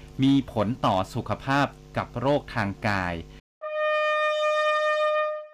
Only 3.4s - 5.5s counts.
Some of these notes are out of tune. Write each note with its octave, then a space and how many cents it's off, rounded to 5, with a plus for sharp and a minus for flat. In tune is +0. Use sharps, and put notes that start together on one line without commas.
D#5 -35